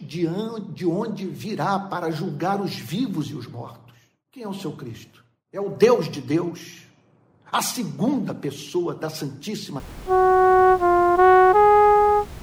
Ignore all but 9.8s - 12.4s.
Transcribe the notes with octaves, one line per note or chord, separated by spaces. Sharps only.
F#4
F4
F#4
G#4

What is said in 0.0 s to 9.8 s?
de onde virá para julgar os vivos e os mortos. Quem é o seu Cristo? É o Deus de Deus, a segunda pessoa da Santíssima